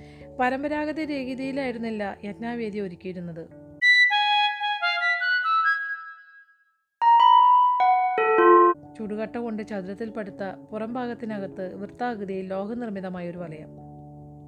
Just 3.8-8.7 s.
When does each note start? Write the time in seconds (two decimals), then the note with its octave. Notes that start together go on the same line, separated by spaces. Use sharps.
3.82 B6
4.10 G#5
4.60 G#5
4.81 F5
5.01 B6
5.21 F#6
5.44 E6
5.64 G#6
7.02 A#5
7.20 B5
7.80 F#5
8.18 A4
8.38 F4